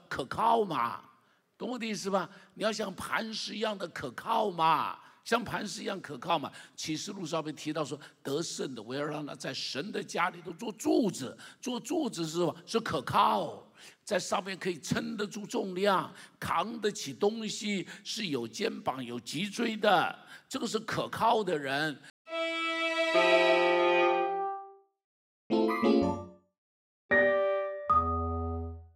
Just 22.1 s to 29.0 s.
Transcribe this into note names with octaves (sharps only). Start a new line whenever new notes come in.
E4 E5
F3 G4
A3 C4 E4 F4 A4
B5 C6 D6 D#6 B6 C7
A3 A#3 C#4 F4 G#4
F#2 D5 A5
G4 D5 A#6
E2 D#6